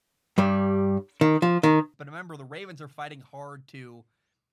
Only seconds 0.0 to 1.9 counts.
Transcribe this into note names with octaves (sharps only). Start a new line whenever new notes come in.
G2 G3
D#3
F3
D#3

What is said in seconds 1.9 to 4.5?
But remember, the Ravens are fighting hard to